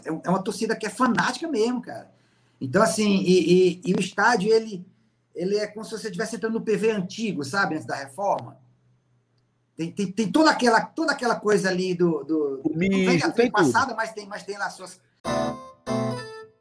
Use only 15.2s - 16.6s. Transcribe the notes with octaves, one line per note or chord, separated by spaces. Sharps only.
D2 C3 E3 B3 D4 C5
B2 A3 C4 C5
B4
A4